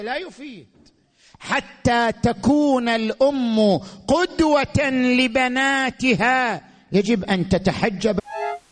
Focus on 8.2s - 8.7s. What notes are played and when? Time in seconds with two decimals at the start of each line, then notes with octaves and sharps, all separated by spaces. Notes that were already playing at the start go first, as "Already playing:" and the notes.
8.27 G#5
8.30 A5
8.34 E5
8.37 G#4
8.41 F5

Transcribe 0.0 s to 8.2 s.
لا يفيد. حتى تكون الأم قدوة لبناتها. يجب أن تتحجب